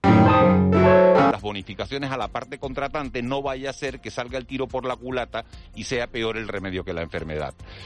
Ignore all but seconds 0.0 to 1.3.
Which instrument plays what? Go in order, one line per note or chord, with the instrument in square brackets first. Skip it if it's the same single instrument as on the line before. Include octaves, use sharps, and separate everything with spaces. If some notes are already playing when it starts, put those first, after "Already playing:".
[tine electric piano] F#2 A2 [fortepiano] D#3 G3
[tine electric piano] C5 A5 D#6
F#2 C#3
[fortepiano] F#3 E4 A4
[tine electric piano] C5 C#5 A5
[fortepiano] C#3 G3 [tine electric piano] A4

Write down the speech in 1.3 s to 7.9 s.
las bonificaciones a la parte contratante, no vaya a ser que salga el tiro por la culata y sea peor el remedio que la enfermedad.